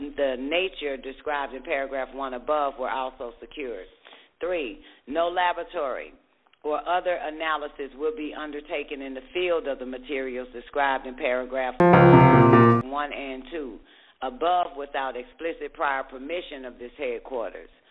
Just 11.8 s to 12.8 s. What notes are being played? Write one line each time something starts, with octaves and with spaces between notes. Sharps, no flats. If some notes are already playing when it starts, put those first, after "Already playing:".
Already playing: F3
C#2
C3
A#2
A#2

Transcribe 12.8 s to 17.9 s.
1 and 2 above without explicit prior permission of this headquarters.